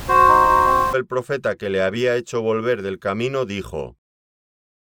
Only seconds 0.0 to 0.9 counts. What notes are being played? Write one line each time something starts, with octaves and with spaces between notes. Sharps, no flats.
F#4 C5
D#4
F#4
C4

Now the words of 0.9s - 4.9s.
el profeta que le había hecho volver del camino, dijo,